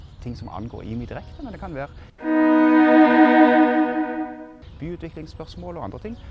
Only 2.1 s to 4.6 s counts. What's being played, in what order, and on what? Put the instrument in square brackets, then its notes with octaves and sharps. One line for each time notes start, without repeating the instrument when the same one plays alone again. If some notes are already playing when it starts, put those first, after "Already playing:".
[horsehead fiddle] B3 D#4